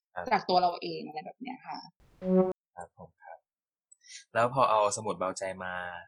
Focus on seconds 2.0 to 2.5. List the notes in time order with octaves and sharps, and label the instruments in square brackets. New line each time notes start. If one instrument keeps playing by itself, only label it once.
[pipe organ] F#3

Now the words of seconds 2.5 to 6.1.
ครับผมครับแล้วพอเอาสมุดเบาใจมา